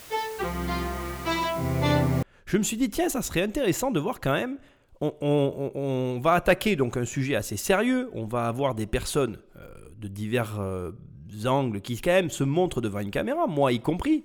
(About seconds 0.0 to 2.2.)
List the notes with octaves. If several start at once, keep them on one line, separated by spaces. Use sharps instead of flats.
A4
C2 C3 F3 G4
F4
E4
E2 C3 E3
D4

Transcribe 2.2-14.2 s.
Je me suis dit, tiens, ça serait intéressant de voir quand même on, va attaquer donc un sujet assez sérieux. On va avoir des personnes euh, de divers euh, angles qui quand même se montrent devant une caméra, moi y compris.